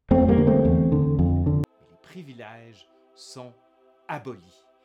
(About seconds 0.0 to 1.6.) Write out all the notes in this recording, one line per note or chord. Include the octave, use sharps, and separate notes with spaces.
F2 A3 C4
G3 A#3
D3
A3 C4
E2
D3
F2
D3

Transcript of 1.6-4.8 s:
Mais les privilèges sont abolis.